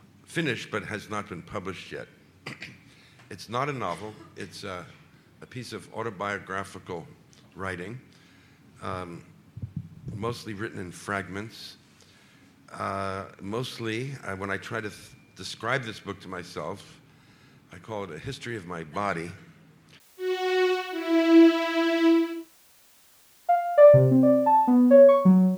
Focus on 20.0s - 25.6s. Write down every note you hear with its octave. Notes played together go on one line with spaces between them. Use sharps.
F#4
E4
F5
D5
C3
C4
D5
A5
B3
C#5
C#6
F#3